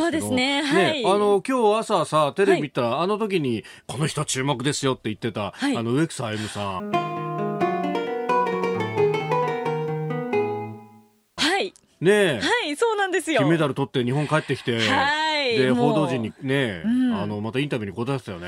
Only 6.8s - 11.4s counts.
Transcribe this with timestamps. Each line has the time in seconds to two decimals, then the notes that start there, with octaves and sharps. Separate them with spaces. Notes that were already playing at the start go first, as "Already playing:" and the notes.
Already playing: G#3
6.93 D#3 F4
7.16 D#3
7.38 G#3
7.61 F#3 F4
7.83 D4
7.95 A#4
8.07 B3
8.29 F#3 B4
8.47 A#4
8.52 F#3
8.63 A#4
8.74 A2
8.80 A4
8.97 D#3 G#4
9.14 A4
9.20 D#3
9.31 B4
9.42 B3
9.48 A#4
9.65 D#3 A#4
9.88 D#3
10.10 B3
10.32 A2 G#4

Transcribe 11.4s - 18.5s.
はい。ねはい、そうなんですよ。金メダル取って日本帰ってきて、はい、で、報道陣にね、うん、あの、またインタビューに答えてたよね。